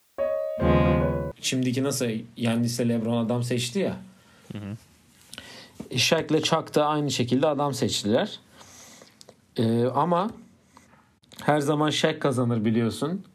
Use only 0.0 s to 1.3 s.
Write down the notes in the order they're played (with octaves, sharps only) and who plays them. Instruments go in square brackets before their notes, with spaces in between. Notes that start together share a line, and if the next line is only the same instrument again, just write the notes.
[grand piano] C#5 D#5
[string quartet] D#2 C#3 F3 G#3 B3 [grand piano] C5
[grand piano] B4 C#5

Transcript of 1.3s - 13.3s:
şimdiki nasıl Yannis'le LeBron adam seçti ya. Hı hı. Shaq ile Chuck da aynı şekilde adam seçtiler. Ee, ama her zaman Shaq kazanır biliyorsun.